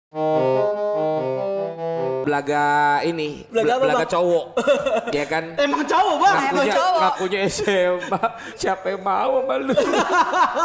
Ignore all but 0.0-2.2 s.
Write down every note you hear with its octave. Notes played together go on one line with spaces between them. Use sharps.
D#3
C3
G#3
G#3
D#3
C3
G3
E3
E3
C3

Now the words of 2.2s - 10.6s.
belaga ini, Belaga apa, belaga Bang? cowok. Dia kan Emang cowok bang? Emang ngakunya, cowok. ngakunya SMA. Siapa yang mau sama lu?